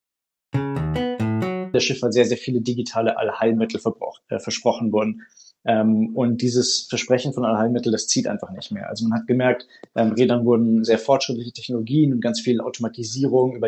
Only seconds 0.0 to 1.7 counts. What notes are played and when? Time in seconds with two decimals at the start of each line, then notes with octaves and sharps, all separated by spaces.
0.54 C#3
0.76 D#2
0.96 B3
1.20 A2
1.42 F#3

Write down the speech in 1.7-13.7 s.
der Schifffahrt sehr, sehr viele digitale Allheilmittel äh, versprochen wurden. Ähm, und dieses Versprechen von Allheilmittel, das zieht einfach nicht mehr. Also man hat gemerkt, ähm, Rädern wurden sehr fortschrittliche Technologien und ganz viel Automatisierung über